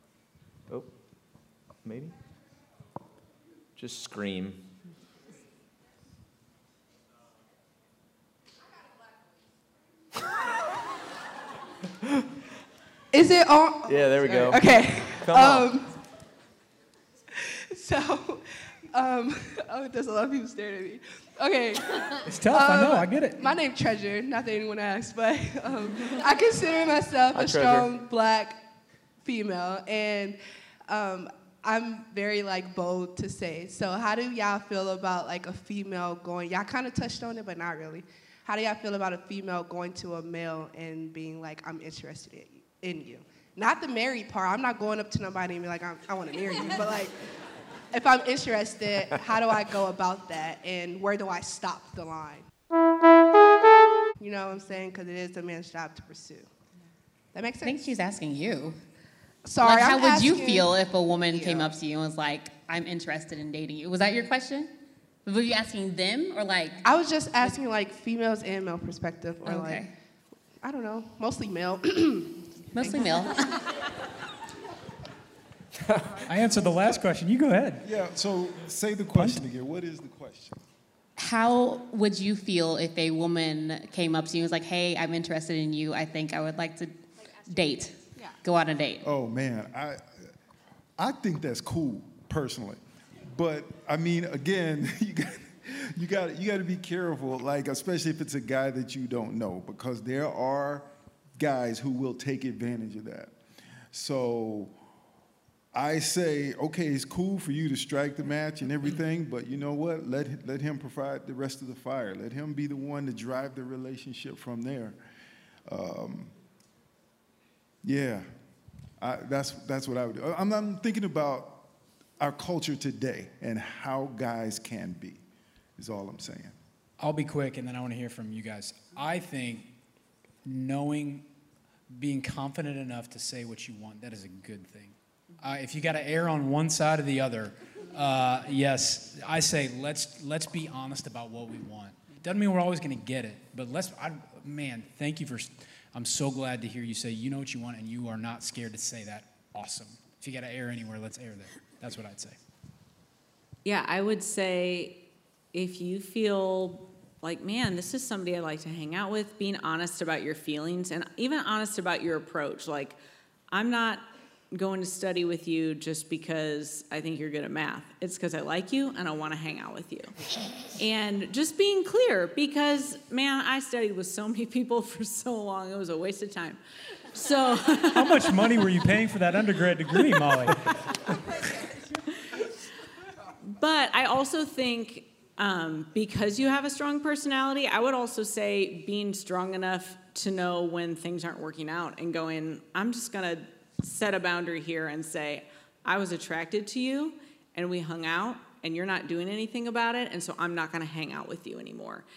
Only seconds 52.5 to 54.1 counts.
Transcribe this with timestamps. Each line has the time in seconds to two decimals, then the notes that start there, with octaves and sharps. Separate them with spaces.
52.72 E4
53.03 E4
53.34 G#4
53.63 A4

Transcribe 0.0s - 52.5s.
Oh, maybe? Just scream. Is it on? Yeah, there we go. Okay. Come on. Um, so, um, oh, there's a lot of people staring at me. Okay. It's tough, I know, Um, I get it. My name Treasure, not that anyone asked, but um, I consider myself Hi, a Treasure. strong black female, and um, I'm very like bold to say. So, how do y'all feel about like a female going? Y'all kind of touched on it, but not really. How do y'all feel about a female going to a male and being like, "I'm interested in you"? Not the married part. I'm not going up to nobody and be like, "I, I want to marry you," but like. If I'm interested, how do I go about that, and where do I stop the line?